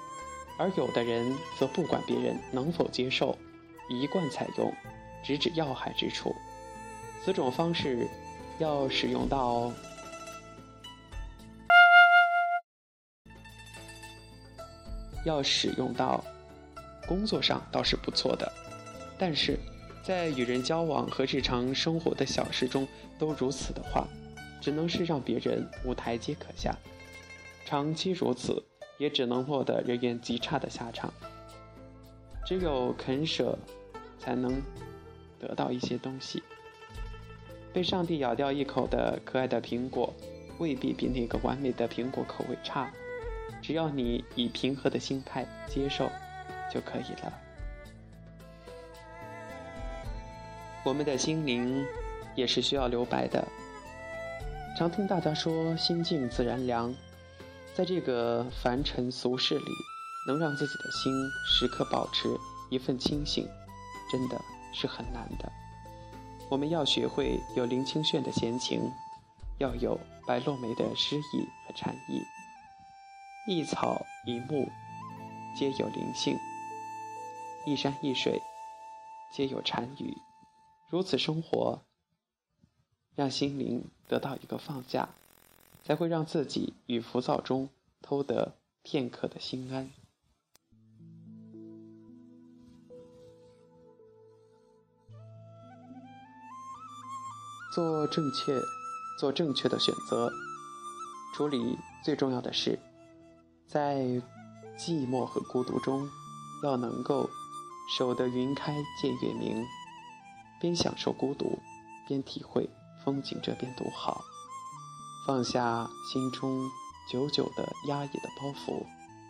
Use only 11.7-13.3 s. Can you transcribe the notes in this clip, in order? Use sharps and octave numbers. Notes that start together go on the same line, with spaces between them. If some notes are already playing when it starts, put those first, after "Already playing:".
Already playing: F5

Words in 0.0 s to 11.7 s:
而有的人则不管别人能否接受，一贯采用直指要害之处。此种方式要使用到，